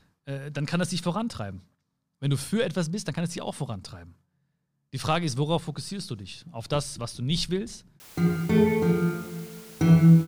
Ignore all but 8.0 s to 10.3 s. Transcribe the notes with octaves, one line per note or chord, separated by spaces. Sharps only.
F3
A3
F3
E3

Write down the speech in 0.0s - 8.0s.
äh, dann kann das dich vorantreiben. Wenn du für etwas bist, dann kann es dich auch vorantreiben. Die Frage ist, worauf fokussierst du dich? Auf das, was du nicht willst?